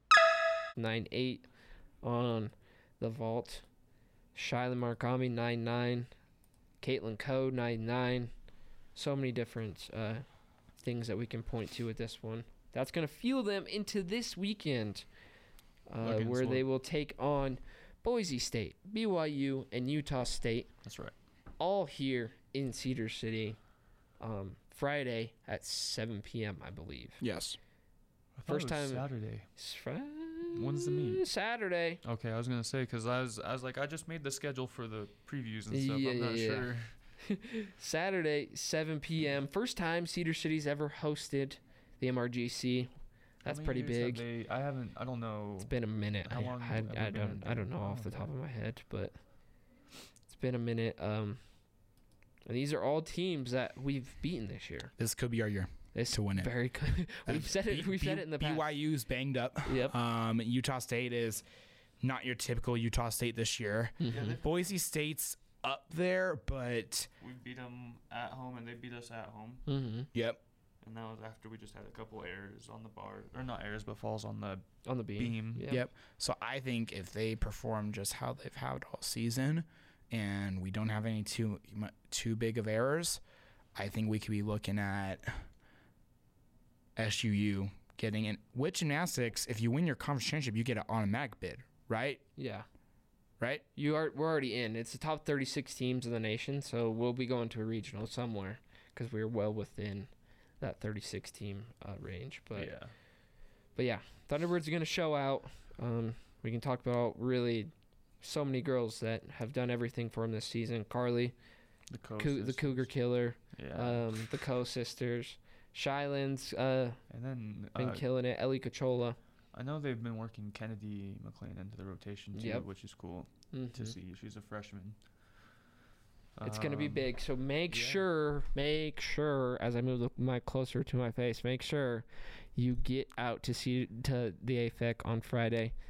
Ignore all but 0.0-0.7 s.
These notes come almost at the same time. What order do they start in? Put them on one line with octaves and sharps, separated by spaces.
D#6 G#6 E5